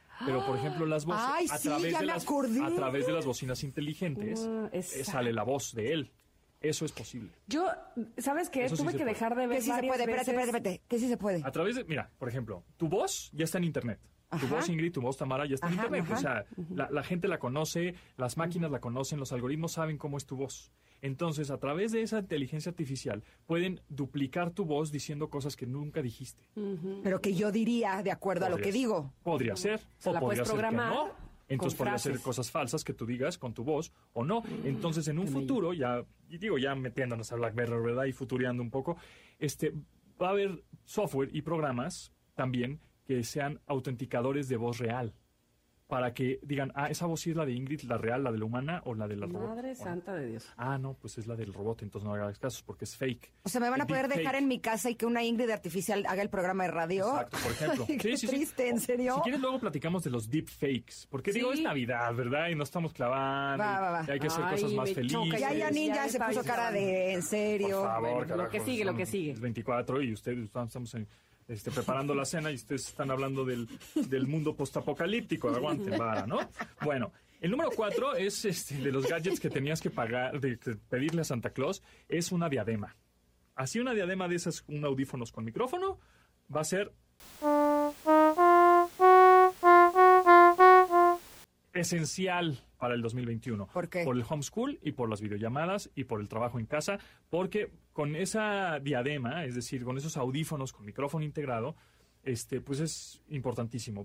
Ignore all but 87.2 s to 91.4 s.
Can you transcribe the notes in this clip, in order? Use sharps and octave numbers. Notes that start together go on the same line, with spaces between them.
D4
D#4
F4
F#4
F4
F#4
F4
F#4
F4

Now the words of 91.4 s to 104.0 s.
esencial para el 2021. ¿Por qué? Por el homeschool y por las videollamadas y por el trabajo en casa, porque con esa diadema, es decir, con esos audífonos con micrófono integrado, este, pues es importantísimo.